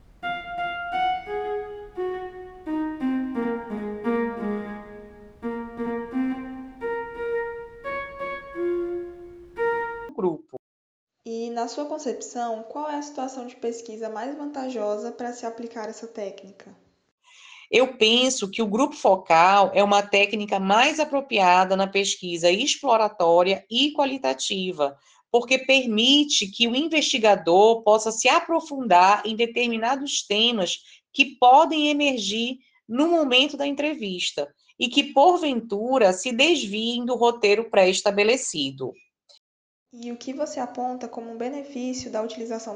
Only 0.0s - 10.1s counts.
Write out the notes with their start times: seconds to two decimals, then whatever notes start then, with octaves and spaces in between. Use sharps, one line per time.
0.23 F5
0.58 F5
0.93 F#5
1.27 G#4
1.97 F#4
2.67 D#4
3.01 C4
3.35 A#3
3.70 G#3
4.04 A#3
4.39 G#3
5.43 A#3
5.78 A#3
6.12 C4
6.81 A#4
7.16 A#4
7.85 C#5
8.20 C#5
8.55 F4
9.58 A#4